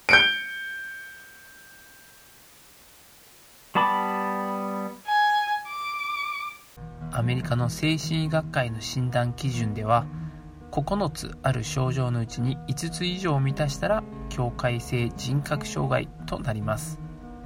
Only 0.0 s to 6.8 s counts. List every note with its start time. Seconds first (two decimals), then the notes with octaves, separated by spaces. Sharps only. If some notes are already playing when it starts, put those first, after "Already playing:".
0.09 G6 C#7 D7
3.75 G3 B3 A5 B5 D6
5.07 G#5
5.68 D6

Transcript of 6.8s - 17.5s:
アメリカの精神医学会の診断基準では、9つある症状のうちに5つ以上満たしたら境界性人格障害となります。